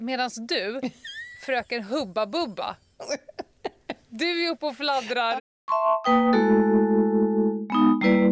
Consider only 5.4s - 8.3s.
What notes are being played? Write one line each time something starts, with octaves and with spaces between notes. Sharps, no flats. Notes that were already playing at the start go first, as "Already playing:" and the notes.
E5 A5 C6 C#6
A#3 B4 G5 D#6
G#3 A3 E4 F#4 A4
G#3 B3 D#4
G3 A#3 E4 B4 D5